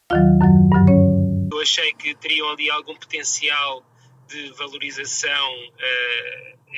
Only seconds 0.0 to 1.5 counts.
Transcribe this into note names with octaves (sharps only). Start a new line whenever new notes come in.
D#2 D#3 F#3 F4 F5
F#2 D#3 F#3
G2 D3 F#3
C#4 C#5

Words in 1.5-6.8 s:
eu achei que teriam ali algum potencial de valorização, uh,